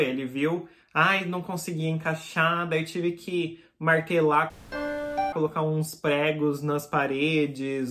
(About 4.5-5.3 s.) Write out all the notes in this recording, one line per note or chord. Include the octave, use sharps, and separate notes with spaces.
D4 C5
G5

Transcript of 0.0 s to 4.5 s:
ele, viu? Ai, não consegui encaixar, daí tive que martelar,